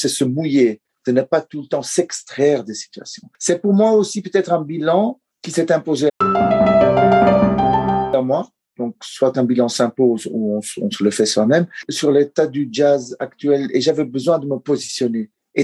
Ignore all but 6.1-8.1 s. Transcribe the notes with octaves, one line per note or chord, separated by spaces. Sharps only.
G3 E6
F5
C2
E5
C2
E5
C3 D5
F5
G3
F5
C2
D5
C2
C3 G5
A5
G3 G5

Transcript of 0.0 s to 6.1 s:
c'est se mouiller, de ne pas tout le temps s'extraire des situations. C'est pour moi aussi peut-être un bilan qui s'est imposé